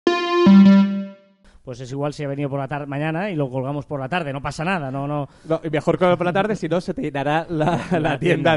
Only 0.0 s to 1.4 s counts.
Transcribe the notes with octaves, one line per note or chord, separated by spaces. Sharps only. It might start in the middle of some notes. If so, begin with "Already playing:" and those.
F4
G3
G3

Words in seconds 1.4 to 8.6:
pues es igual si ha venido por la tarde mañana y lo colgamos por la tarde. No pasa nada, no, no. No, y mejor que por la tarde, si no se te llenará la, la tienda